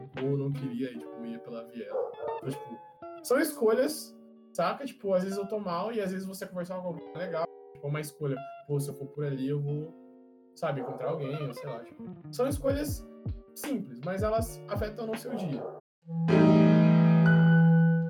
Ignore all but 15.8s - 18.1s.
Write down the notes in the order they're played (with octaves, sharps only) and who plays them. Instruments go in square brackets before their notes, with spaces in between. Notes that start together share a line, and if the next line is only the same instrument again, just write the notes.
[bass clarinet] E3
[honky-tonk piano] A2 G3 D#4
F#6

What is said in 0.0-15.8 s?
ou não queria, e, tipo, ia pela viela. Então, tipo, são escolhas, saca? Tipo, às vezes eu tô mal e às vezes você conversar com alguém legal. Tipo, uma escolha. Pô, se eu for por ali, eu vou, sabe, encontrar alguém, ou sei lá. Tipo, são escolhas simples, mas elas afetam no seu dia,